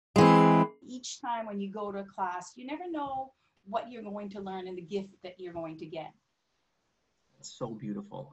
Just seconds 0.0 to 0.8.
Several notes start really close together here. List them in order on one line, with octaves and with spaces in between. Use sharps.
G#3 E3 C4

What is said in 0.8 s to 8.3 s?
Each time when you go to a class, you never know what you're going to learn and the gift that you're going to get. It's so beautiful.